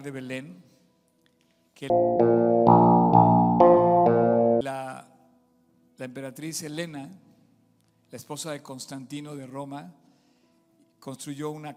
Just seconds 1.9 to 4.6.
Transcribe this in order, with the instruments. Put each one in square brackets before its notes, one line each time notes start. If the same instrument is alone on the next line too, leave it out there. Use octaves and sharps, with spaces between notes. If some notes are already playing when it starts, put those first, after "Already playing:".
Already playing: [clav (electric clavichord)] A#1 F3
A#2
A#1
A#1
F3
A#2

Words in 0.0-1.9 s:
de Belén que